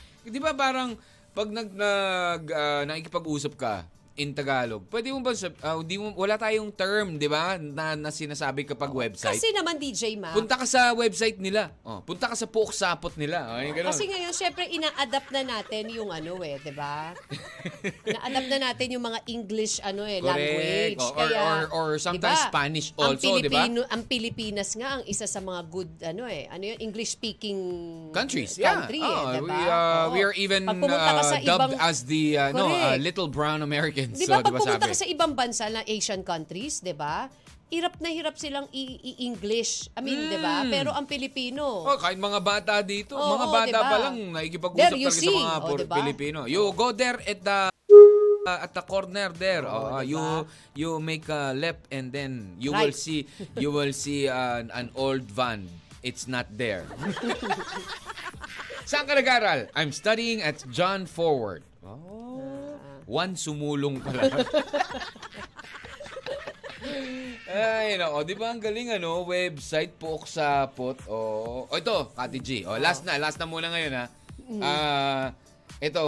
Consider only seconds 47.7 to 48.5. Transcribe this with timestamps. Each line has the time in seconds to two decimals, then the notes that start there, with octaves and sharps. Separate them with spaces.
47.90 G#4